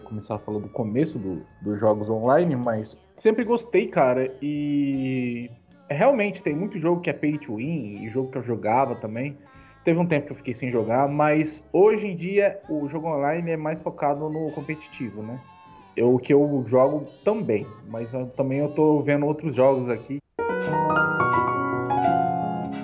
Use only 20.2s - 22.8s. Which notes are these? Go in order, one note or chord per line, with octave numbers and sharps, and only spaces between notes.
A#4
F#3 B4
D#3
A#5
D#4
D#6
F6
D#4
B2 C#6
B2 B5
C#6
C#4
B2
C#3 G#5
F#5
F5
F3 F#5
C#3
G#3
C#3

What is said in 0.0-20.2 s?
começar a falar do começo do, dos jogos online, mas sempre gostei, cara. E realmente tem muito jogo que é pay to win, e jogo que eu jogava também. Teve um tempo que eu fiquei sem jogar, mas hoje em dia o jogo online é mais focado no competitivo, né? Eu, o que eu jogo também, mas eu, também eu tô vendo outros jogos aqui,